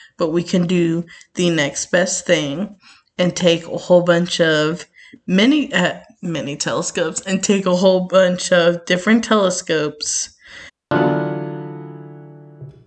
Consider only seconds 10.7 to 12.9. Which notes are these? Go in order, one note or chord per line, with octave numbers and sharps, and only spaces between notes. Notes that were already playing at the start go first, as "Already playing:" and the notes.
D3 E3 F#3 B3 D4 F4